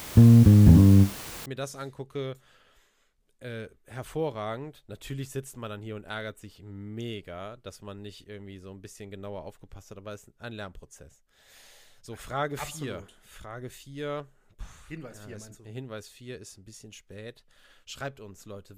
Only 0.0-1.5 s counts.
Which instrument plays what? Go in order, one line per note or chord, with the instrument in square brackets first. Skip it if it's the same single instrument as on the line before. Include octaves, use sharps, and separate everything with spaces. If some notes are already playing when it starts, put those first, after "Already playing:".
[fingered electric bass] A#2
G#2
E2
G2